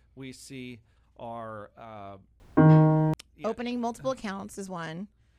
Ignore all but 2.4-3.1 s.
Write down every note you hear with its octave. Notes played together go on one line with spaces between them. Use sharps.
D#3